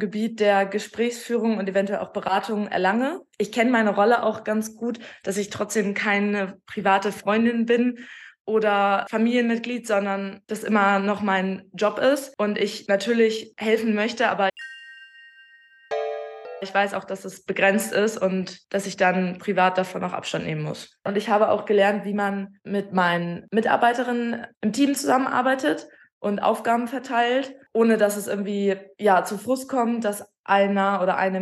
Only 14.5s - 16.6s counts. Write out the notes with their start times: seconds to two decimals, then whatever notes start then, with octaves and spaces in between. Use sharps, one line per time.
14.57 G6 A#6 F7
15.91 A4 D5 E5 F5 G5
16.45 B4